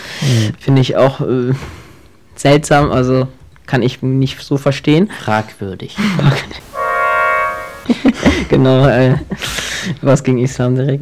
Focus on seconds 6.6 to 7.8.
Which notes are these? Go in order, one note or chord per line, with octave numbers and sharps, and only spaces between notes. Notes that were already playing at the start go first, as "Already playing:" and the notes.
A#4 C5 C#5 D#5 F5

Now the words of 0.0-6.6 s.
Mhm. Finde ich auch seltsam, also kann ich nicht so verstehen. Fragwürdig.